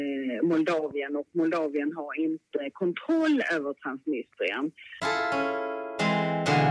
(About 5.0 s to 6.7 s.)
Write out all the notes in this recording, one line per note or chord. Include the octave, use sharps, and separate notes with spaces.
E4 F4 G#4 A4
C#4
E3 G#3 C4
B2 D3 E3 G#3 A#3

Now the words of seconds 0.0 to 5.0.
Moldavien och Moldavien har inte kontroll över Transnistrien.